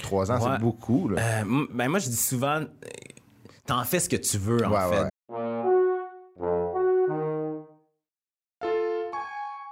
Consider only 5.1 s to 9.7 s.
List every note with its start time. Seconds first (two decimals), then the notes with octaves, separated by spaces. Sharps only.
5.30 A#2
5.63 F#4
6.39 F2
6.73 F#4
7.08 D#3
8.61 F4 A4 F5
9.13 G#5 C#6